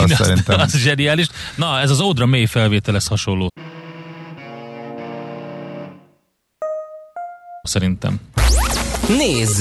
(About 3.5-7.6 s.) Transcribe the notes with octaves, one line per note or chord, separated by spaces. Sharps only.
D#3 E3
A#2 C#3
F#2 D3
D#5
F5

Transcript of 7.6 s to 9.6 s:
szerintem. Nézz